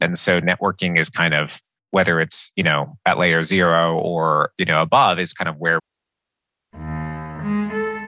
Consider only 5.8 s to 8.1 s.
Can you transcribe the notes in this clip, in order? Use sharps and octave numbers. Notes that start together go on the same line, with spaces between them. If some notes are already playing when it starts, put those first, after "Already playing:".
D#2
G#3
A4